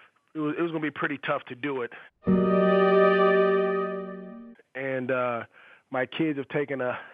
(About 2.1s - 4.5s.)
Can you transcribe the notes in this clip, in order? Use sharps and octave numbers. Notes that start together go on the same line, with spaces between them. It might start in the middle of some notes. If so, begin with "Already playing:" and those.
F#3 A#3 G4 D5 D#5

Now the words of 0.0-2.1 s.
It was, it was going to be pretty tough to do it,